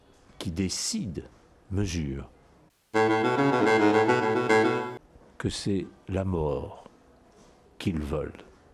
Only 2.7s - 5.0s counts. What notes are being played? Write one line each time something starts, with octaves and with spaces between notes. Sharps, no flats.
A2
A2
B2
C#3
B2
G#2
A2
G#2
A2
B2
A2
B2
A2
B2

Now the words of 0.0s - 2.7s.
qui décident mesurent